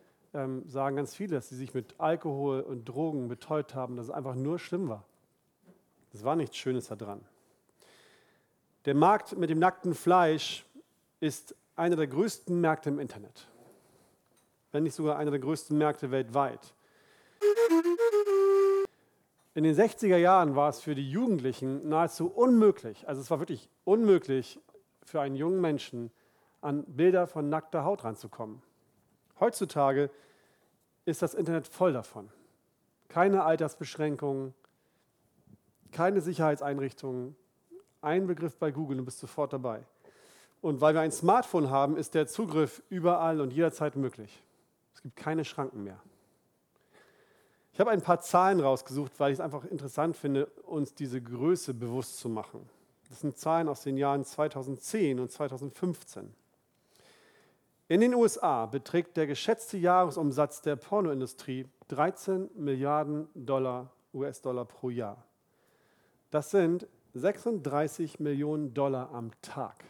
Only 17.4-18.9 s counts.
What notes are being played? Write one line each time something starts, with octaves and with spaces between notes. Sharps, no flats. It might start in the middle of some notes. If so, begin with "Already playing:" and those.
G#4
A#4
E4
F4
A#4
G#4
G#4
G4